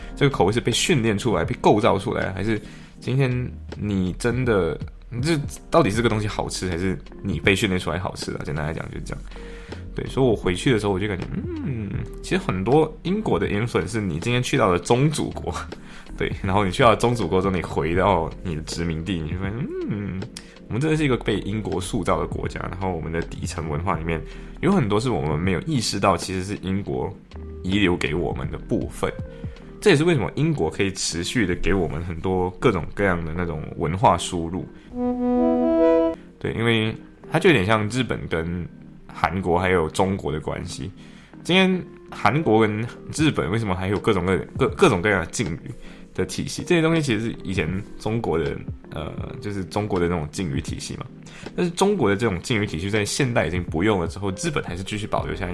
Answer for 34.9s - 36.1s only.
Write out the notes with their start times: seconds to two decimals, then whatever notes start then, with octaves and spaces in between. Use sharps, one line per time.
34.93 B3
35.14 B3
35.37 E4
35.58 E4
35.80 B4